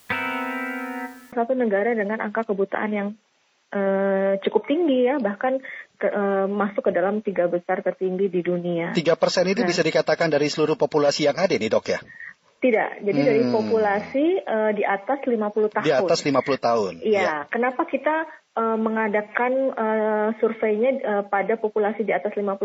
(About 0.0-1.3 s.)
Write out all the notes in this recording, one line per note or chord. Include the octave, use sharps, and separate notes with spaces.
B3 C4 A#4 E5 F#5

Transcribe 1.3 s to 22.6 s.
satu negara dengan angka kebutaan yang uh, cukup tinggi ya, bahkan ke, uh, masuk ke dalam tiga besar tertinggi di dunia. Tiga persen itu nah, bisa dikatakan dari seluruh populasi yang ada nih dok ya? Tidak, jadi hmm. dari populasi uh, di atas 50 tahun. Di atas 50 tahun. Iya, ya. kenapa kita uh, mengadakan uh, surveinya uh, pada populasi di atas 50